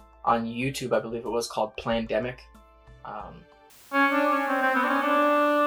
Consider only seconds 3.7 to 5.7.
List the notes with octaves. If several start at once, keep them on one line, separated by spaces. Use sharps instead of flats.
C#4
D4
C#4
C4
C4
B3
D4
C#4
D4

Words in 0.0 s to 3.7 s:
on YouTube, I believe it was called Plandemic. Um,